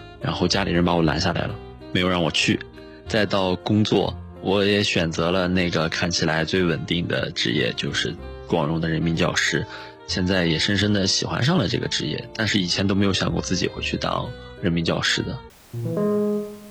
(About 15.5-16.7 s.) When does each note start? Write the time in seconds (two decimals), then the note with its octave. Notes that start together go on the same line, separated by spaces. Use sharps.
15.74 A#2
15.85 E3
15.97 G#3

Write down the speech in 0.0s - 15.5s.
然后家里人把我拦下来了，没有让我去。再到工作，我也选择了那个看起来最稳定的职业，就是光荣的人民教师。现在也深深的喜欢上了这个职业，但是以前都没有想过自己会去当人民教师的。